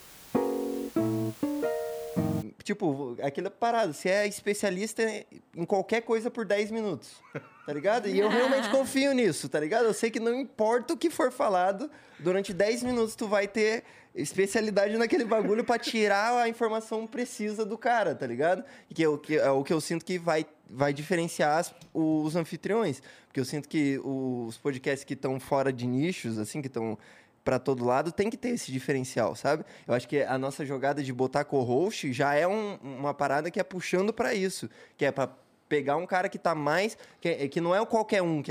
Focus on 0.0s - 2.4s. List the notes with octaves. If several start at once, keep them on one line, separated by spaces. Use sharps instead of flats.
A#3 C#4 F#4 G#4 A#4 B4
A#2 A3 E4
D4 C#5
A#4 D#5 F5
F2 A2 D#3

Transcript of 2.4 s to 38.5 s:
tipo, aquela parada, você é especialista em qualquer coisa por 10 minutos, tá ligado? E eu realmente confio nisso, tá ligado? Eu sei que não importa o que for falado, durante 10 minutos tu vai ter especialidade naquele bagulho pra tirar a informação precisa do cara, tá ligado? Que é o que, é o que eu sinto que vai, vai diferenciar as- os anfitriões. Porque eu sinto que os podcasts que estão fora de nichos, assim, que estão para todo lado, tem que ter esse diferencial, sabe? Eu acho que a nossa jogada de botar co-host já é um- uma parada que é puxando para isso, que é para pegar um cara que tá mais que, é- que não é o qualquer um que